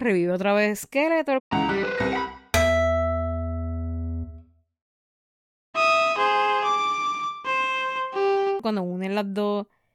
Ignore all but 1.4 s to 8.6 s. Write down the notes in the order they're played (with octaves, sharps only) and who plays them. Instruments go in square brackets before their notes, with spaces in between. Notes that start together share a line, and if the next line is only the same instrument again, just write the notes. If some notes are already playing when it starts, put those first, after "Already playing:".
[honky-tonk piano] C#2 E3 F#5 [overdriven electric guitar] A#5
[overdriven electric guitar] G3 [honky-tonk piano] F#6
[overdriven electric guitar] B4 C5
[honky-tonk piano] C2 A#6
[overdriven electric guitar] F#5 B5
[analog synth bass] E2 [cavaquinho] E5
[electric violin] E5 D#6
G#4 C5
D6
C5
G4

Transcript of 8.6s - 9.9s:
Cuando unen las dos